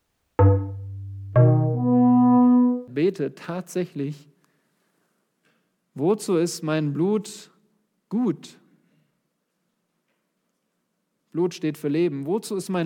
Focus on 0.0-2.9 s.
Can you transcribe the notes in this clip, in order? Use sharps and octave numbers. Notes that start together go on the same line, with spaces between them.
G2
B2 D#3
B3